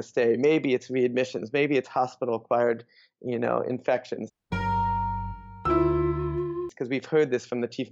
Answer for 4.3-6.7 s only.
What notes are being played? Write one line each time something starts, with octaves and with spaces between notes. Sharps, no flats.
G1 G2 F#3 A#4
D2 E4 F4 E6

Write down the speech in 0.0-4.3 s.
of stay. Maybe it's readmissions. Maybe it's hospital acquired, you know, infections.